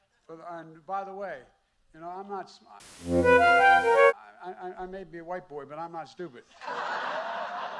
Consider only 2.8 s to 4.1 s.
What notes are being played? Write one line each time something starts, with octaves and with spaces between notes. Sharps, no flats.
F2
B4
F5
G5
A#4
C#5